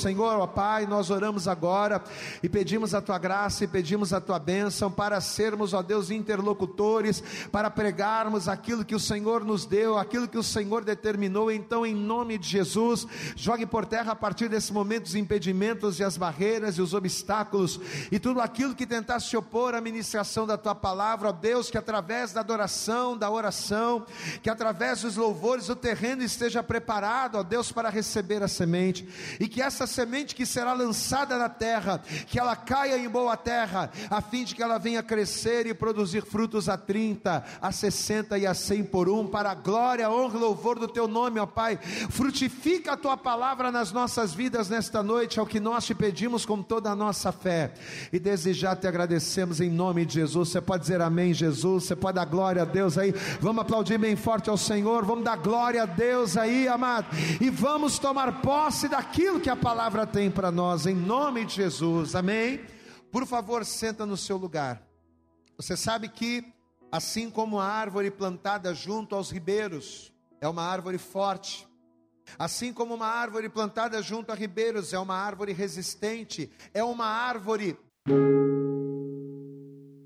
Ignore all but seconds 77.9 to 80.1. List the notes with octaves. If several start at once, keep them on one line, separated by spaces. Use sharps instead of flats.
D3 C#4 G#4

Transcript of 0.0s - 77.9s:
Senhor, ó Pai, nós oramos agora e pedimos a tua graça e pedimos a tua bênção para sermos, ó Deus, interlocutores, para pregarmos aquilo que o Senhor nos deu, aquilo que o Senhor determinou. Então, em nome de Jesus, jogue por terra a partir desse momento os impedimentos e as barreiras e os obstáculos e tudo aquilo que tentar se opor à ministração da tua palavra, ó Deus, que através da adoração, da oração, que através dos louvores, o terreno esteja preparado, ó Deus, para receber a semente, e que essa semente que será lançada na terra, que ela caia em boa terra, a fim de que ela venha crescer e produzir frutos a 30, a 60 e a 100 por um, para a glória, honra e louvor do teu nome, ó Pai. Frutifica a tua palavra nas nossas vidas nesta noite, é o que nós te pedimos com toda a nossa fé, e desejar te agradecemos em nome de Jesus. Você pode dizer amém, Jesus, você pode dar glória a Deus aí, vamos aplaudir bem forte ao Senhor, vamos dar glória a Deus. Deus aí, amado, e vamos tomar posse daquilo que a palavra tem para nós, em nome de Jesus, amém? Por favor, senta no seu lugar. Você sabe que, assim como a árvore plantada junto aos ribeiros, é uma árvore forte, Assim como uma árvore plantada junto a ribeiros é uma árvore resistente, é uma árvore